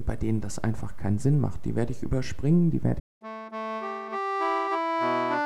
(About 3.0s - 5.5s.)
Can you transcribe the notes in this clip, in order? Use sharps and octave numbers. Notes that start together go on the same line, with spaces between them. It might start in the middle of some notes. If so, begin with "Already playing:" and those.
A3
A3
G4
G4
E4
E4
B2
D4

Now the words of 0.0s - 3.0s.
bei denen das einfach keinen Sinn macht, die werde ich überspringen, die werde